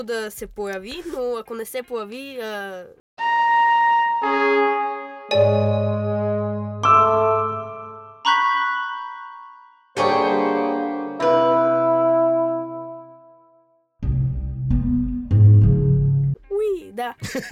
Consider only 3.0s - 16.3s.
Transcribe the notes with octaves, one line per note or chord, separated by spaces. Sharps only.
A#5
C#4 G#4
G#2 G#3 G#4 C#5 D5 G#5
A3 C6 D6 E6
A#5 B5 C#6 F#6 G6 B6
D3 G3 A#3 G4 G#4 C5 C#5
C3 E4 B4
C2
B3
G#2
C#3 F3